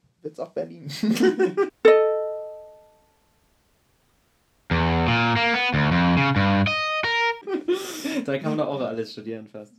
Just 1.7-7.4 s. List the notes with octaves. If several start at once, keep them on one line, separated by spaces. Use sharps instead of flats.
A4 D#5
E2
A#2
A#3
B3
D2
F2
C#3
G2
D#5
A#4